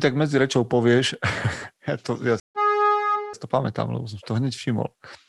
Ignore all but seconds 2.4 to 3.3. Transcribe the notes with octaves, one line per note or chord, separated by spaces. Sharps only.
G#4